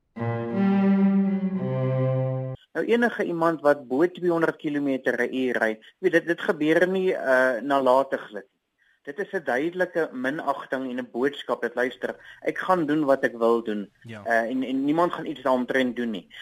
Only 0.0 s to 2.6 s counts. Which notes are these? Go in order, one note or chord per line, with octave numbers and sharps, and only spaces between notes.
A#2
G3
F#3
C3